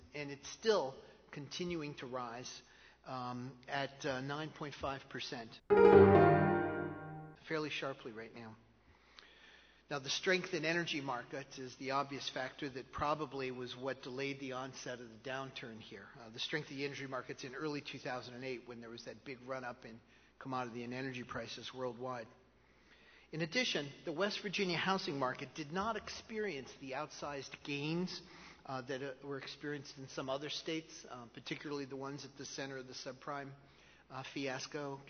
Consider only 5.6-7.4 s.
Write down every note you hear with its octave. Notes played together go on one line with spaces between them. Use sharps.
G3 G#4
A#4
G#4
G2 G4
D#3 F4